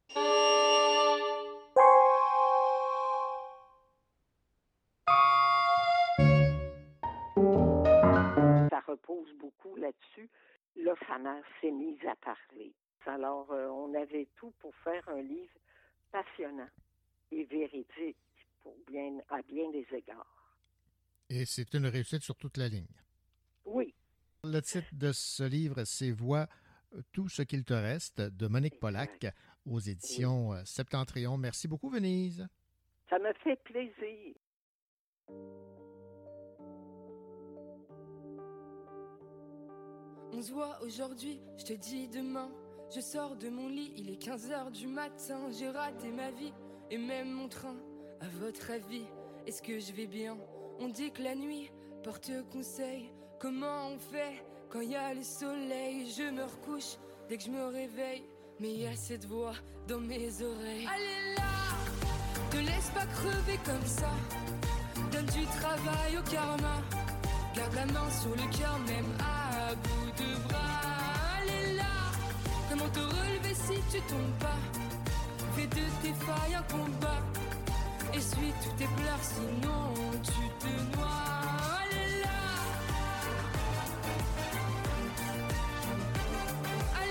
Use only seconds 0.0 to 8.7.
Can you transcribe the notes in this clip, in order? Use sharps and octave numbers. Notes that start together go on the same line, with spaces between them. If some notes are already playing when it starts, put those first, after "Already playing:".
D4 G#4 F7
C5 G5 G#5 C6 C#6
F5 C#6 D#6
D2 C#5
A#5
G3
E1
D#5
F#2
F#6
D3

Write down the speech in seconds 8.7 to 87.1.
ça repose beaucoup là-dessus. Là, sa mère s'est mise à parler. Alors, euh, on avait tout pour faire un livre passionnant et véridique pour bien, à bien des égards. Et c'est une réussite sur toute la ligne. Oui, le titre de ce livre, c'est Vois tout ce qu'il te reste de Monique Pollack aux éditions euh, Septentrion. Merci beaucoup, Venise. Ça me fait plaisir. On se voit aujourd'hui, je te dis demain. Je sors de mon lit, il est 15 h du matin. J'ai raté ma vie et même mon train. À votre avis, est-ce que je vais bien? On dit que la nuit porte conseil. Comment on fait quand il y a le soleil? Je me recouche dès que je me réveille, mais il y a cette voix dans mes oreilles. Allez là, te laisse pas crever comme ça. Donne du travail au karma. Garde la main sur le cœur, même à bout de bras. Allez là, comment te relever si tu tombes pas? Fais de tes failles un combat. Essuie tous tes pleurs, sinon tu te noies.